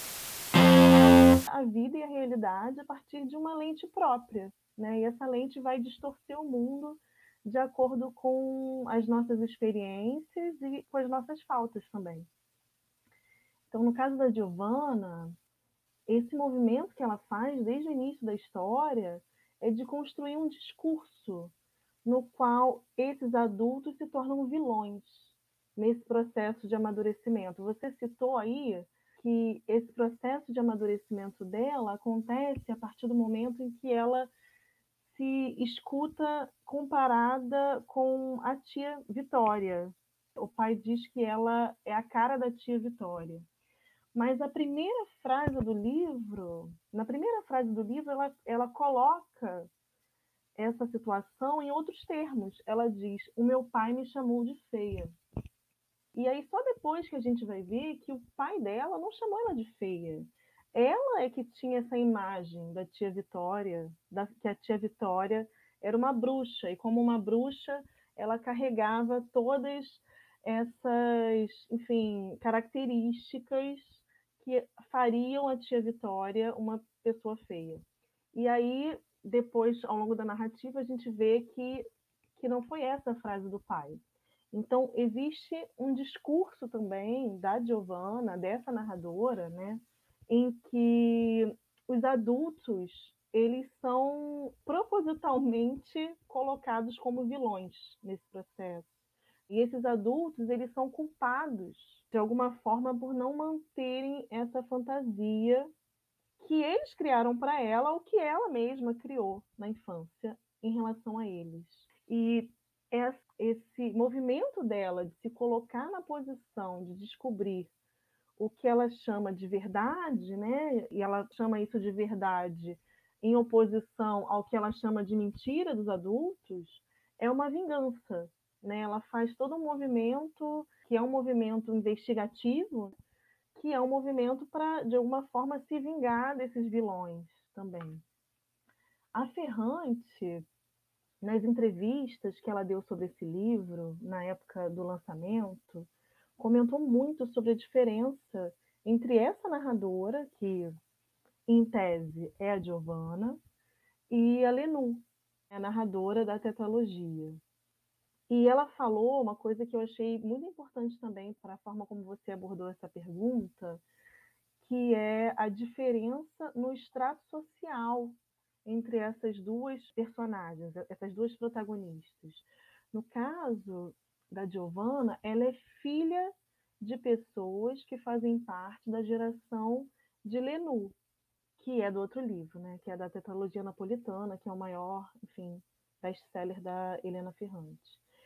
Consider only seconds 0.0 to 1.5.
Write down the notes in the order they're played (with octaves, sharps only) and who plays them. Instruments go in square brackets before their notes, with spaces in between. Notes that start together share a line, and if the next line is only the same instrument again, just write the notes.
[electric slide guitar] F2 A#2 F3 [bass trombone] C4